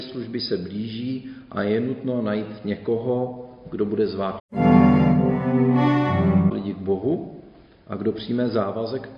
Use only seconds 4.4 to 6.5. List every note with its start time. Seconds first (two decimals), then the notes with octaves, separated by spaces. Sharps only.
4.56 E2 B2 D3 F#3 G3 F5
5.17 C3 B3
5.75 D4 F#4
6.09 F#2 E3 G3